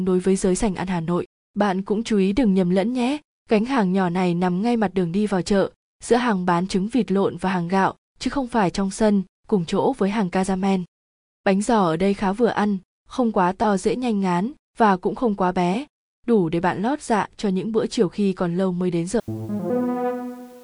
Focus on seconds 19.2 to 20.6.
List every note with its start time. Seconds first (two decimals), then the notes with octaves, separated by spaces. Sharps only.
19.28 A2
19.38 A2
19.49 G#3
19.59 F3
19.70 B3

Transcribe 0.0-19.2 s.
đối với giới sành ăn Hà Nội. Bạn cũng chú ý đừng nhầm lẫn nhé, gánh hàng nhỏ này nằm ngay mặt đường đi vào chợ, giữa hàng bán trứng vịt lộn và hàng gạo, chứ không phải trong sân, cùng chỗ với hàng Kazamen. Bánh giò ở đây khá vừa ăn, không quá to dễ nhanh ngán và cũng không quá bé, đủ để bạn lót dạ cho những bữa chiều khi còn lâu mới đến giờ